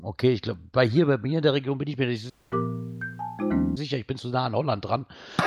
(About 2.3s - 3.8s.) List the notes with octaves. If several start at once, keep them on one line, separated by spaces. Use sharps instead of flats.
A#2 F3 B3 G4 A#4 D6
G6
G#5 A5
G#3 D#4 F4 C5
D#2 E3 F#3 A#3 B3 C#4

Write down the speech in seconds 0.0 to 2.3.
Okay, ich glaube, bei hier, bei mir in der Region bin ich mir nicht so